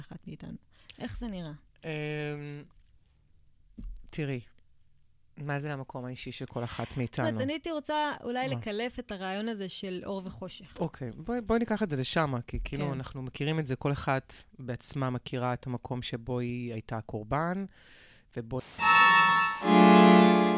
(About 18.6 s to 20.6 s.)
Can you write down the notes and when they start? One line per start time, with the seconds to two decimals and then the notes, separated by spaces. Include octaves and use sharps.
18.80 A5 A#5 C#6 E6
19.64 F#3 A3 D4 F4 G#4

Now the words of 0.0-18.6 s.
אחד מאיתנו. איך זה נראה? אמ, תראי, מה זה המקום האישי של כל אחת זאת מאיתנו? אומרת, אני הייתי רוצה אולי מה? לקלף את הרעיון הזה של אור וחושך. אוקיי, בואי ניקח את זה לשם, כי כאילו כן. אנחנו מכירים את זה, כל אחת בעצמה מכירה את המקום שבו היא הייתה קורבן, ובו